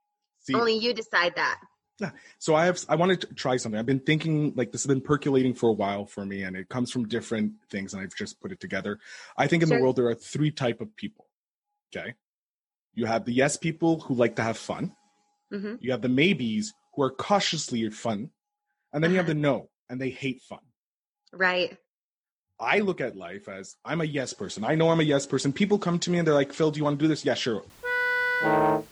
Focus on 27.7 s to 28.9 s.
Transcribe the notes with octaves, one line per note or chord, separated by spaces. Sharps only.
B4
A2 D#3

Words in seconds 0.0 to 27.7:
See, Only you decide that. So I have I wanted to try something. I've been thinking like this has been percolating for a while for me, and it comes from different things, and I've just put it together. I think in the world there are three type of people. Okay, you have the yes people who like to have fun. hmm You have the maybes who are cautiously fun, and then you have the no and they hate fun. Right. I look at life as I'm a yes person. I know I'm a yes person. People come to me and they're like, "Phil, do you want to do this?" Yeah, sure.